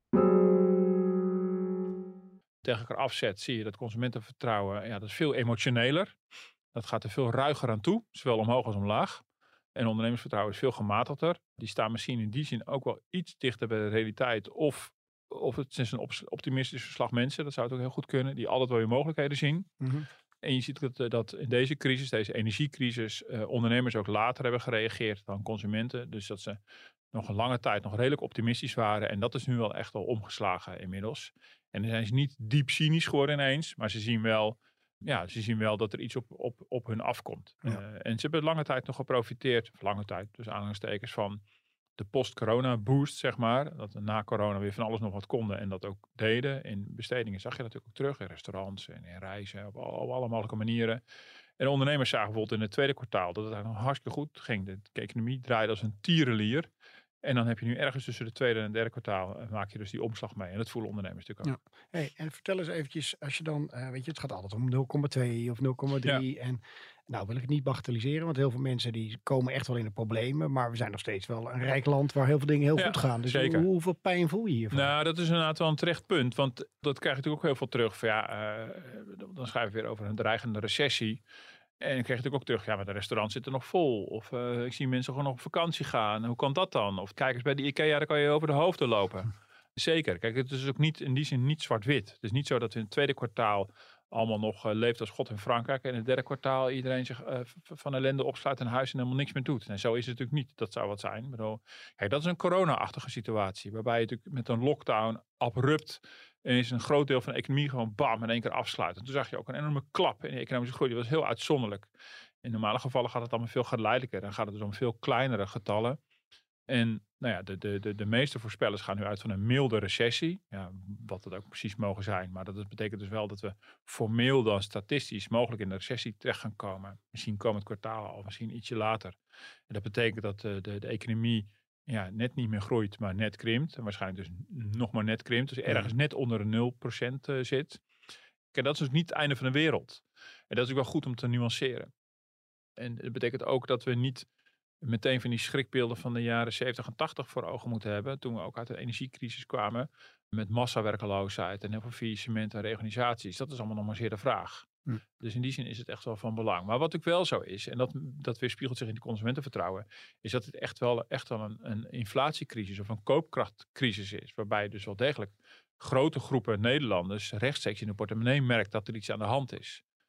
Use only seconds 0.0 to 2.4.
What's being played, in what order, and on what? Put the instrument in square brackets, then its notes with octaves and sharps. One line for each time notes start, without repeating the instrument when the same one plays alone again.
[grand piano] F#3 G3 G#4 C5 D#6 E6